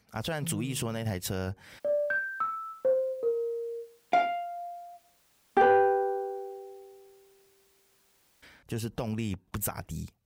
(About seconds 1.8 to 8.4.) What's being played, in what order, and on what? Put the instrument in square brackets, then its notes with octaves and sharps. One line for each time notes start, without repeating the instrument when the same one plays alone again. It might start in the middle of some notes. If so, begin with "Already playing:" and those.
[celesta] D5
G6
E6
C5
A#4
[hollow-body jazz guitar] F5
[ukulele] G4 B4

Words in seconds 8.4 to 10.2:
就是动力不咋地。